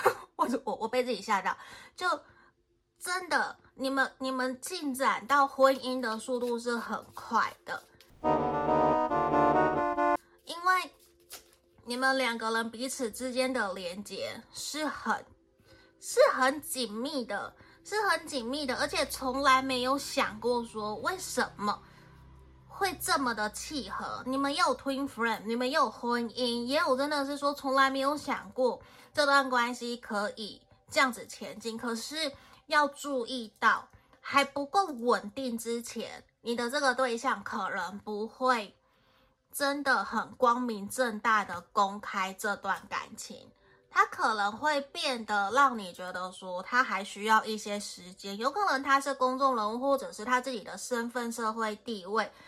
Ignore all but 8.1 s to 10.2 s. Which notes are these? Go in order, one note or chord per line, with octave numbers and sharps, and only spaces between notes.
D#2 D3 B3 D#4
B3
D4
B3 D#4
D#2 D3 D4 F4
D4 F4
D#4 F#4
D4 F4
D4 F4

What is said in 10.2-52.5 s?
因为你们两个人彼此之间的连接是很是很紧密的，是很紧密的，而且从来没有想过说为什么会这么的契合。你们也有 twin friend，你们也有婚姻，也有真的是说从来没有想过 这段关系可以这样子前进。可是要注意到。还不够稳定之前，你的这个对象可能不会真的很光明正大的公开这段感情，他可能会变得让你觉得说他还需要一些时间，有可能他是公众人物，或者是他自己的身份、社会地位